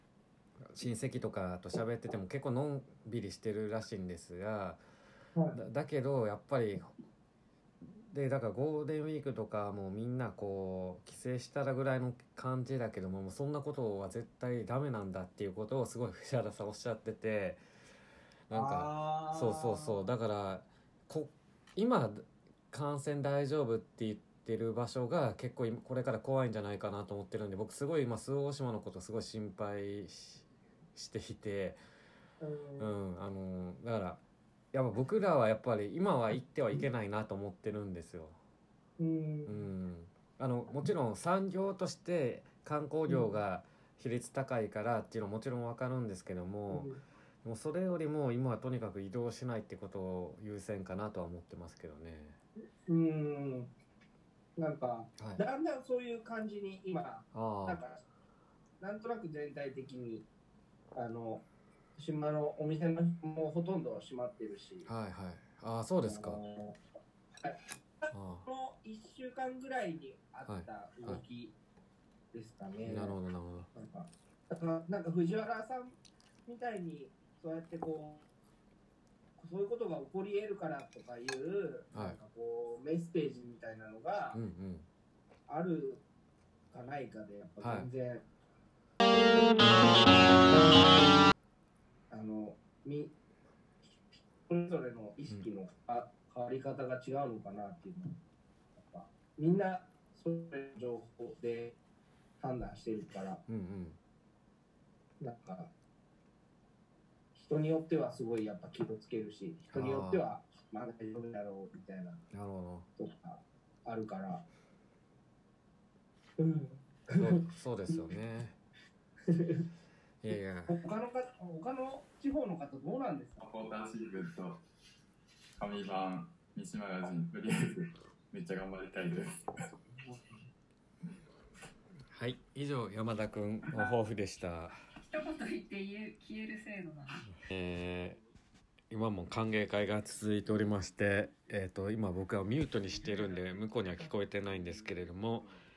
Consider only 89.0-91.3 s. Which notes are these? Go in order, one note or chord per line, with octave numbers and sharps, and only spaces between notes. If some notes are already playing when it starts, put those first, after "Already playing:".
Already playing: G3 A#3
A3
A3
A#2 G#3
F#3
A#2 F3
F#3
F#2 F#3
F#2
D#3
E3
F#2 F3
F#3
D3 G3